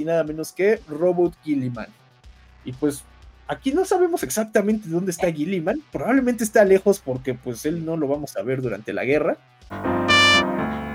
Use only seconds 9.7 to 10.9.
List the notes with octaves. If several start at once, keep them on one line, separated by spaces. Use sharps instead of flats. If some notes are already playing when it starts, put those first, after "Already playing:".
Already playing: G1
G2 F3 C4 D#4
G1 D5
G2 F3 C4 D#4
D2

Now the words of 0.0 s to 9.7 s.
nada menos que Robot Gilliman. Y pues aquí no sabemos exactamente dónde está Gilliman. Probablemente está lejos porque pues él no lo vamos a ver durante la guerra.